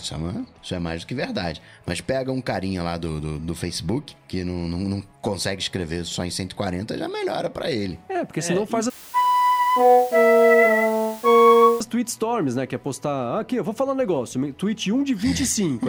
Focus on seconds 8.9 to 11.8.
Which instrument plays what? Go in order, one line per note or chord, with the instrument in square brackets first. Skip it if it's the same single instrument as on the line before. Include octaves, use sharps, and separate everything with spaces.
[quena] B5
[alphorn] B3
[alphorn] A#3 [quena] E5
[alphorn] A3
[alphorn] A#3 [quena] C#6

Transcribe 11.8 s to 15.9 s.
as tweet storms, né? Que é postar, ah, aqui, eu vou falar um negócio, tweet 1 de 25.